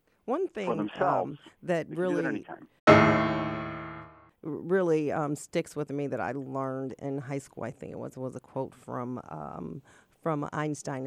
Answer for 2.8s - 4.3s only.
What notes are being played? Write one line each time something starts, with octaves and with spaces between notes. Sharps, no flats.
D#2 A2 G#4 D#5 E6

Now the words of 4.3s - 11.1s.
Really um, sticks with me that I learned in high school. I think it was was a quote from um, from Einstein.